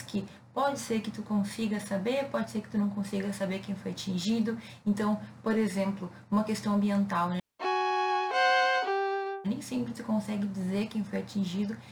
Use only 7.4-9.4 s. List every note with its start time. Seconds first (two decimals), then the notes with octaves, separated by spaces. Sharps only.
7.60 F#4 G#5
8.33 C5 F#5
8.84 G4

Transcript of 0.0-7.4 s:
que pode ser que tu consiga saber, pode ser que tu não consiga saber quem foi atingido. Então, por exemplo, uma questão ambiental, né?